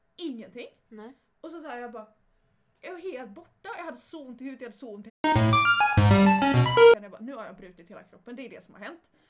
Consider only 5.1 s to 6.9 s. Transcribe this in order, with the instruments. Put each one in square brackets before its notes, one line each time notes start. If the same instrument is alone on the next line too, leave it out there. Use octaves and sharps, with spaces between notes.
[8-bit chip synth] D#4
A2
D6
F6
G#5
G#2
G3
A5
C#4
B2
B5
A#4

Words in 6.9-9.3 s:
händerna. Jag bara, nu har jag brutit hela kroppen, det är det som har hänt.